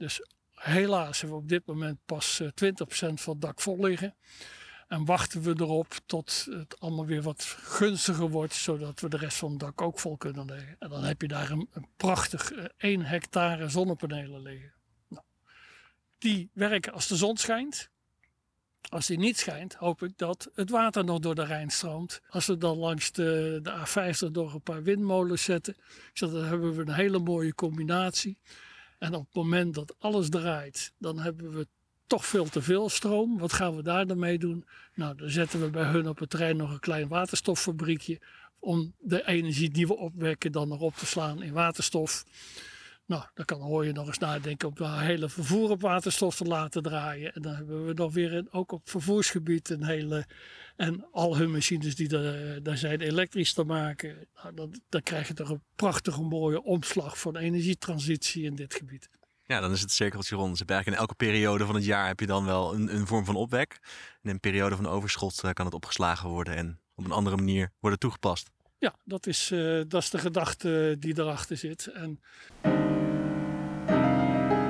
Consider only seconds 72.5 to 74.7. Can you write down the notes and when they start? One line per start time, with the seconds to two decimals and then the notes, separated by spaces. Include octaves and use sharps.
72.64 D#2 D3 G3 C4 D#4 D#5
73.88 F2 C3 D#3 G3 D4 D#5
74.03 F5
74.19 F5
74.34 D#5
74.50 G#4